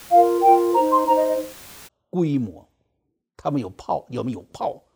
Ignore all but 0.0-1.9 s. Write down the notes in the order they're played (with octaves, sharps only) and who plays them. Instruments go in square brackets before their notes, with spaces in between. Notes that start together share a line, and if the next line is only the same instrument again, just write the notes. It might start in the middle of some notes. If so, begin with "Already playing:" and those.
[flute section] F4 A#4 F5
F4 A#4 G5
D#4 C5 A#5
C6
D#4 C5 A#5
D#5
D#5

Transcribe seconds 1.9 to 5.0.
规模，他们有炮，有没有炮？